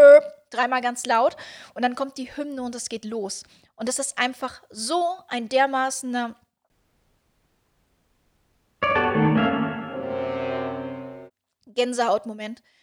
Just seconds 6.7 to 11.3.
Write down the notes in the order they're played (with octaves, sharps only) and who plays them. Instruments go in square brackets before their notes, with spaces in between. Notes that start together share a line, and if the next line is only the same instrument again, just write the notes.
[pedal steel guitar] C#5 D5
B3 F#4 G4 A4 A5
D#3 A3
A#3 C#4 E5 F5
[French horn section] F#2 C3 C4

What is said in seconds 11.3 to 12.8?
Gänsehautmoment.